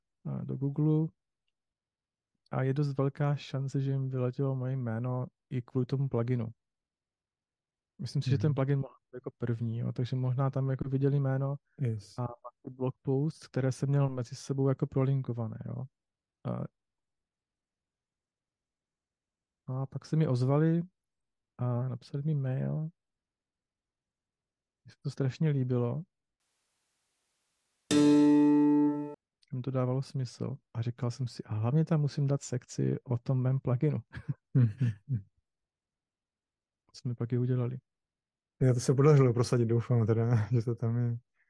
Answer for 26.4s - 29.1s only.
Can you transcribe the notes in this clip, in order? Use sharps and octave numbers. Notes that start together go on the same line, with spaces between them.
D3